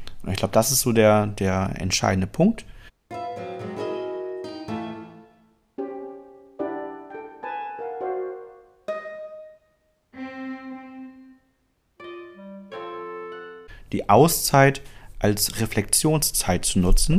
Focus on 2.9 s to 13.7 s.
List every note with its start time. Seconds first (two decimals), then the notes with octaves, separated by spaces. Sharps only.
3.11 F4 B4 E5
3.36 F3 F#3 C4
3.59 C3 F#3 G#3
3.76 E4 F#4 G#4 A#4 C5 D#5
4.44 D#4 G5
4.68 E3 A3 F4 E5 A5
5.78 C#4 G4 C5
6.59 D4 E4 G4 B4 D5 F#5
7.10 A4 G5
7.43 B4 G#5 A5
7.79 A#4 F5 F#5
8.01 F#4 A#4 C5 D5 F5 F#5
8.88 D#5
10.15 C4
10.70 C4
12.00 F4 D5 D#5
12.34 G3
12.72 F3 C4 A4 C#5
13.32 F#5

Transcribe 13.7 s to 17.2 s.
die Auszeit als Reflexionszeit zu nutzen.